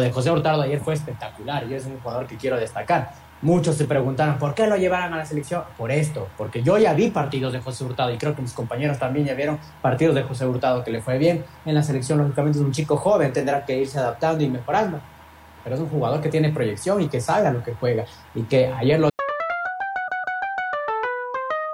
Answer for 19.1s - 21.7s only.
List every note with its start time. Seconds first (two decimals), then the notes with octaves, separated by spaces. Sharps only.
19.19 C#5
19.29 D5
19.40 E5
19.50 F5
19.65 F#5
19.80 G5
19.96 F#5
20.12 F#5
20.27 F#5
20.42 G5
20.58 F#5
20.73 D5
20.88 A4
21.03 B4
21.34 C5
21.50 D#5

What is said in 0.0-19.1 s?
de José Hurtado ayer fue espectacular y es un jugador que quiero destacar. Muchos se preguntaron por qué lo llevaron a la selección. Por esto, porque yo ya vi partidos de José Hurtado y creo que mis compañeros también ya vieron partidos de José Hurtado que le fue bien en la selección. Lógicamente es un chico joven, tendrá que irse adaptando y mejorando. Pero es un jugador que tiene proyección y que sabe lo que juega y que ayer lo